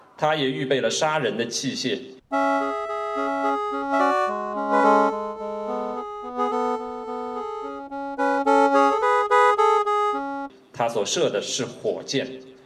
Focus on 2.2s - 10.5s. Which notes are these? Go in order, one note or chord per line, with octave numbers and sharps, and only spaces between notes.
C#4 E5
G#4
G#4
C#4
G#4
C#4
E5
F#4 D5
G#3
C#4
B4
G#3 A4
G#3
G#3
B3
G#4
B3
G#4
B3 A4
B3
B3
G#4
C#4
C#4
C#4 B4
C#4 A4
G#4 C#5
A4
G#4 B4
G#4 B4
G#4 A4
G#4
C#4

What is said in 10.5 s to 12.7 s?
他所射的是火箭。